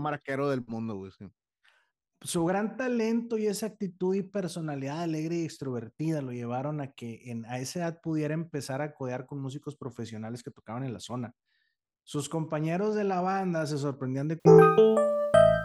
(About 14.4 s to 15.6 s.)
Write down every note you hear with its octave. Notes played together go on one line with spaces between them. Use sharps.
E3 G4 A4
G5 D#6
A3
D5
A1 D#5 E5 G6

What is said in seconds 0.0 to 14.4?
maraquero del mundo, güey. Su gran talento y esa actitud y personalidad alegre y extrovertida lo llevaron a que en, a esa edad pudiera empezar a codear con músicos profesionales que tocaban en la zona. Sus compañeros de la banda se sorprendían de